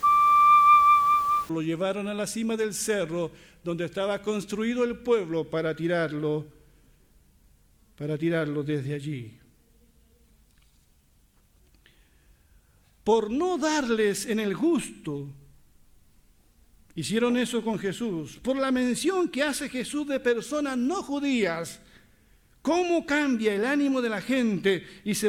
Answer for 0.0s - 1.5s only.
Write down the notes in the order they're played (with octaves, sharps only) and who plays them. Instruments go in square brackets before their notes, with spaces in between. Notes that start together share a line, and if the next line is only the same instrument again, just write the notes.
[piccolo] D6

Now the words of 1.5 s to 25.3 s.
lo llevaron a la cima del cerro donde estaba construido el pueblo para tirarlo, para tirarlo desde allí. Por no darles en el gusto, hicieron eso con Jesús. Por la mención que hace Jesús de personas no judías, cómo cambia el ánimo de la gente y se